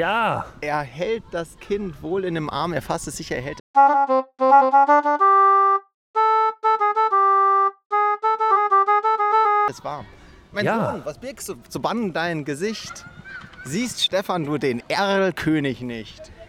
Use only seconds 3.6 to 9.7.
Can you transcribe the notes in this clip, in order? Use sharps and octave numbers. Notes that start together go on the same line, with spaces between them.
C#4
D4
C#4
C4
C4
C#4
C4
C#4
D4
D4
G4
A4
A4
G#4
A4
G4
G#4
A4
A4
G4
G#4
G4
G#4
A4
G#4
A4
G#4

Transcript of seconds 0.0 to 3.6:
Ja, Er hält das Kind wohl in dem Arm, er fasst es sicher, er hält